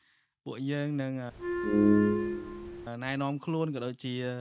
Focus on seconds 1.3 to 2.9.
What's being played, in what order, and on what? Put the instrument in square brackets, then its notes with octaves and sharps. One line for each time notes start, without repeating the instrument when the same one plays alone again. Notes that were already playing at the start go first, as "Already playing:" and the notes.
[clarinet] F4
[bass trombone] G#2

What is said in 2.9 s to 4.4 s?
ណែនាំខ្លួនក៏ដូចជា